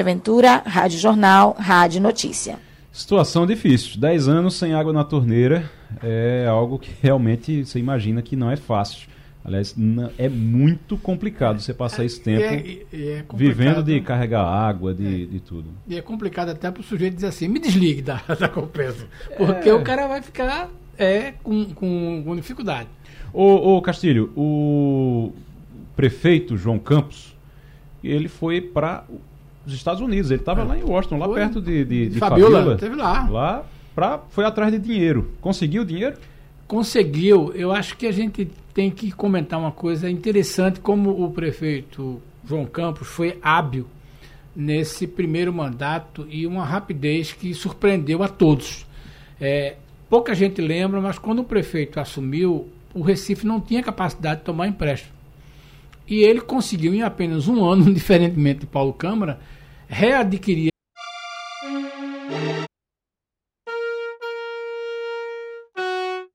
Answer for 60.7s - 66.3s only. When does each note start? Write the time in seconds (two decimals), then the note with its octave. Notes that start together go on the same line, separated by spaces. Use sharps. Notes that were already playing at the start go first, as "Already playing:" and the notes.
60.94 F5 D6
61.61 C#4
62.27 D#3 G4 A4 E5 A#5
63.67 A#4
64.22 A#4
65.77 F#4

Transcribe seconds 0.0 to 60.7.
Ventura, Rádio Jornal, Rádio Notícia. Situação difícil. 10 anos sem água na torneira é algo que realmente você imagina que não é fácil. Aliás, é muito complicado você passar esse tempo é, é vivendo de carregar água, de, é, de tudo. E é complicado até para o sujeito dizer assim, me desligue da, da compensa. Porque o cara vai ficar é, com, com, com dificuldade. Ô, ô Castilho, o prefeito João Campos, ele foi para os Estados Unidos. Ele estava lá em Washington, lá foi. perto de, de, de Fabiola. Fabiola. Teve lá. Lá pra, foi atrás de dinheiro. Conseguiu dinheiro? Conseguiu. Eu acho que a gente tem que comentar uma coisa interessante, como o prefeito João Campos foi hábil nesse primeiro mandato e uma rapidez que surpreendeu a todos. É, pouca gente lembra, mas quando o prefeito assumiu, o Recife não tinha capacidade de tomar empréstimo. E ele conseguiu, em apenas um ano, diferentemente de Paulo Câmara, readquirir